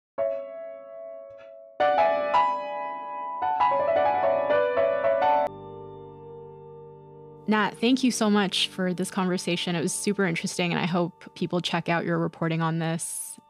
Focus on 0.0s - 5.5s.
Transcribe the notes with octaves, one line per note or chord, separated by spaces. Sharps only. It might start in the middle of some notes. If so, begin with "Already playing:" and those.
C#5 E5
D5 F#5
E5 G#5
G#5 B5
F#5 A5
G#5 B5
C#5
D5
E5
D5 F#5
G#5
F#5
C#5 E5
B4 D5
C#5 E5
C#5 E5
F#5 A5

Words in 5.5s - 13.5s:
Nat, thank you so much for this conversation. It was super interesting, and I hope people check out your reporting on this.